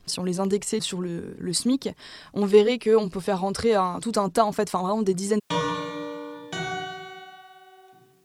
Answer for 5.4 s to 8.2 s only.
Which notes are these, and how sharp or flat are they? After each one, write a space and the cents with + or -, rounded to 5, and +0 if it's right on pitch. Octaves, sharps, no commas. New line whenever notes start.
D4 +0 A#4 +35 C#6 -35
F#4 +45 F#5 +0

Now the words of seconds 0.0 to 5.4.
Si on les indexait sur le, SMIC, on verrait qu'on peut faire rentrer tout un tas, en fait, enfin vraiment des dizaines